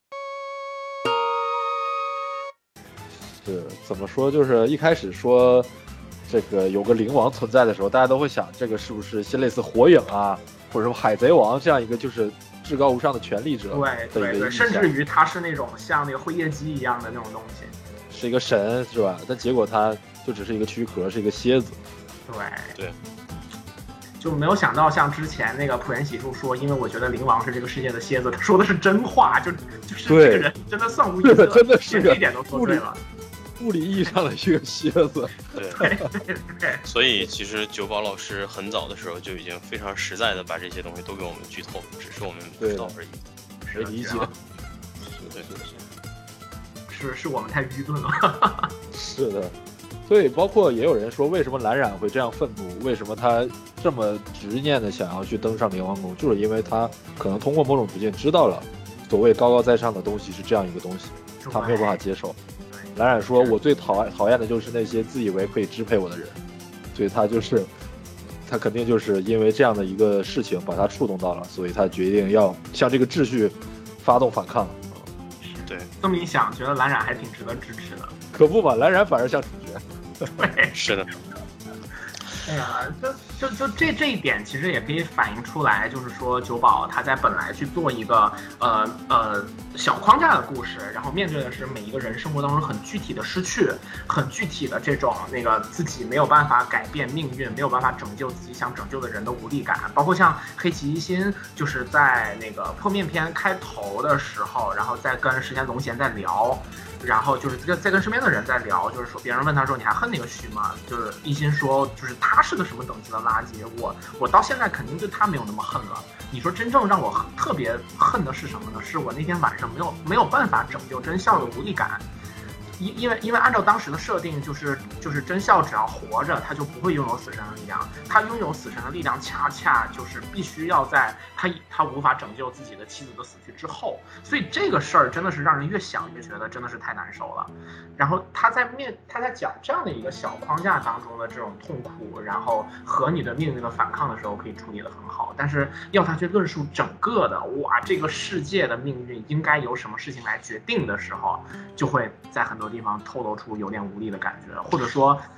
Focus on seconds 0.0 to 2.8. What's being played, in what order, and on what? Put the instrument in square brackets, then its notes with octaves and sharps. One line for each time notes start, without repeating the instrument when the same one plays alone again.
[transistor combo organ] C#5
[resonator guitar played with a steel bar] A#4 [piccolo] D#6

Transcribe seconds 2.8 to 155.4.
是怎么说？就是一开始说这个有个灵王存在的时候，大家都会想，这个是不是些类似火影啊，或者说海贼王这样一个就是至高无上的权力者对的对对，甚至于他是那种像那个辉夜姬一样的那种东西。是一个神是吧？但结果他就只是一个躯壳，是一个蝎子。对对，就没有想到像之前那个浦原喜树说，因为我觉得灵王是这个世界的蝎子，他说的是真话，就就是这个人真的算无一色，真的是这 一点都说对了。物理意义上的一个蝎子。对，对对对，所以其实九宝老师很早的时候就已经非常实在的把这些东西都给我们剧透了，只是我们不知道而已。没理解对对对。是是我们太愚钝了。是的，所以包括也有人说，为什么蓝染会这样愤怒？为什么他这么执念的想要去登上灵王宫？就是因为他可能通过某种途径知道了所谓高高在上的东西是这样一个东西，他没有办法接受。蓝染说：“我最讨厌讨厌的就是那些自以为可以支配我的人。”所以他就是，他肯定就是因为这样的一个事情把他触动到了，所以他决定要向这个秩序发动反抗。对，这么一想，觉得蓝染还挺值得支持的。可不嘛，蓝染反而像主角。对，是的，哎呀，就就就这这一点，其实也可以反映出来，就是说九保他在本来去做一个呃呃小框架的故事，然后面对的是每一个人生活当中很具体的失去，很具体的这种那个自己没有办法改变命运，没有办法拯救自己想拯救的人的无力感，包括像黑崎一心，就是在那个破面篇开头的时候，然后在跟石田龙贤在聊。然后就是在在跟身边的人在聊，就是说别人问他说你还恨那个徐吗？就是一心说就是他是个什么等级的垃圾，我我到现在肯定对他没有那么恨了。你说真正让我特别恨的是什么呢？是我那天晚上没有没有办法拯救真相的无力感。因因为因为按照当时的设定，就是就是真孝只要活着，他就不会拥有死神的力量。他拥有死神的力量，恰恰就是必须要在他他无法拯救自己的妻子的死去之后。所以这个事儿真的是让人越想越觉得真的是太难受了。然后他在面他在讲这样的一个小框架当中的这种痛苦，然后和你的命运的反抗的时候，可以处理得很好。但是要他去论述整个的哇这个世界的命运应该由什么事情来决定的时候，就会在很多地方透露出有点无力的感觉，或者说。